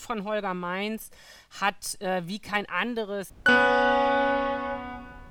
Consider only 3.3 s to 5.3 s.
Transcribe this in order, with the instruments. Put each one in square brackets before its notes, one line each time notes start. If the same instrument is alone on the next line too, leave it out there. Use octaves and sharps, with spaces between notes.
[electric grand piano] B3 F#6 [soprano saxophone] C#4